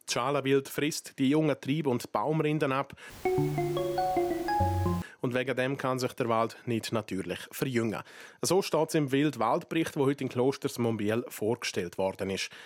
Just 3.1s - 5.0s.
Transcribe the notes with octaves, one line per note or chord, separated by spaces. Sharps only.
F#4
D3
F4
C#5
F#5
F4
E4
G#5
F#2
F3